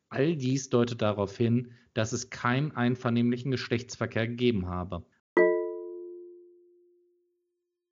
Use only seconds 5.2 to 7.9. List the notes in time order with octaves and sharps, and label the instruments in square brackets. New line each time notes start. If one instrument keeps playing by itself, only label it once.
[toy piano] F4 [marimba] A4 D#5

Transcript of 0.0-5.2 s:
All dies deutet darauf hin, dass es keinen einvernehmlichen Geschlechtsverkehr gegeben habe.